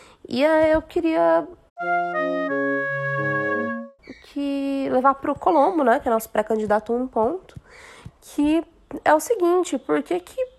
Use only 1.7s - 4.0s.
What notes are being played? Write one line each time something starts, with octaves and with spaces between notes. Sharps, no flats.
F3 F5
C#4 D#5
C#3 C#5
C#3
G#2
A#3